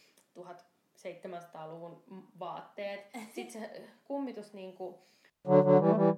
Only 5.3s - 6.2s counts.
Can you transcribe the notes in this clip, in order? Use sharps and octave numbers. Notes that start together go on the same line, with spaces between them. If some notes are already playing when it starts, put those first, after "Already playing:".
D3 F#3
D3 F#3
E3 G3
A3
E3 G3